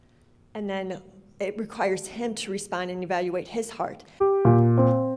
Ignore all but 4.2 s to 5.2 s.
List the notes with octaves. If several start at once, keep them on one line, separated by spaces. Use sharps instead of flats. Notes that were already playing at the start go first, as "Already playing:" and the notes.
Already playing: G4
A#2
C4